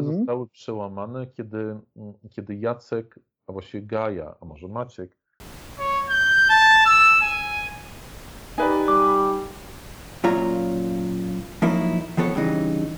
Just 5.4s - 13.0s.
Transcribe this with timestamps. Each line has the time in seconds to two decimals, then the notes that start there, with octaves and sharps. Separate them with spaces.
5.79 C#5
6.09 G6
6.50 A5
6.86 E6
7.21 G#5
8.58 D#4 G4 B4 D5 G#5
8.88 G3 D6
10.24 F#2 A#2 F4 C#5 A#5
11.62 F3 F#3 A#3 D#4 E4
12.17 D#3 F3 B3 A4 C#5
12.35 G2 C#3 E3 D#4